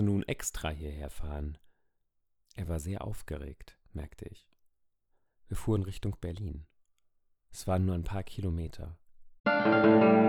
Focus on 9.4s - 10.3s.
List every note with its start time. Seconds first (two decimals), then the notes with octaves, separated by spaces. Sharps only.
9.46 D4 F5
9.60 G5
9.65 A2
9.72 F5
9.84 A2
10.01 G3